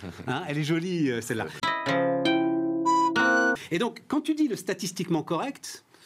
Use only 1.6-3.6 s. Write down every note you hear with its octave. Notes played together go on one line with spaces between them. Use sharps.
E4 D#5
C#3 F3
E4 G5
B5
A#3 C4 F#6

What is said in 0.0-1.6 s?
Hein, elle est jolie, euh, celle-là.